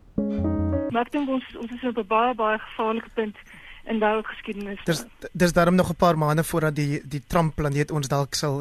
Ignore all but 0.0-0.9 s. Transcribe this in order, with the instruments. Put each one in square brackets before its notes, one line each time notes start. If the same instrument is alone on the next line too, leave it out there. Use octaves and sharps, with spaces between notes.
[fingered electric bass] G#3 [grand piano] C#4
[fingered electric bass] F2
[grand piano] D#4
[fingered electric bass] F2
[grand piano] C#4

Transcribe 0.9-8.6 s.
Maar ek dink ons ons is op 'n baie baie gevaarlike punt in wêreldgeskiedenis. Dis dis daarom nog 'n paar maande voordat die die Trump planeet ons dalk sal